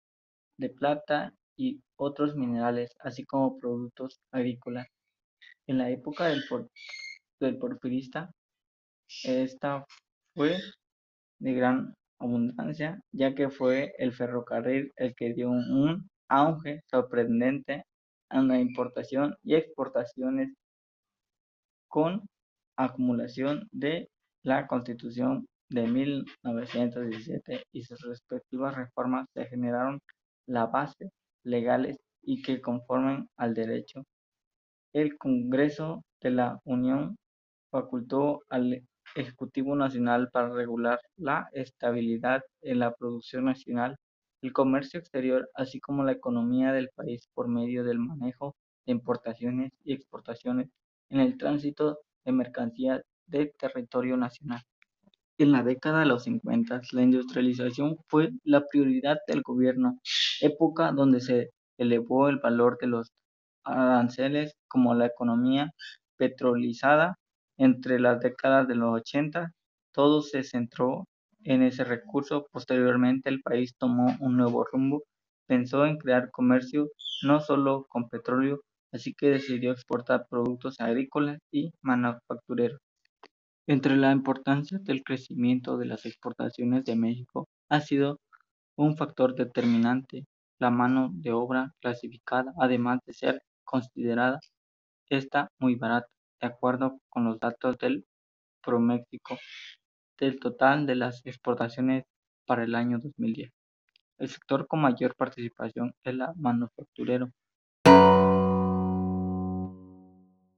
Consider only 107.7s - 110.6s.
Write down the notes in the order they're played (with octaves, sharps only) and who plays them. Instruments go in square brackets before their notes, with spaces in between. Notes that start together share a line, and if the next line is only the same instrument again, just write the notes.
[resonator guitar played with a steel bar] F#2 B4 A#5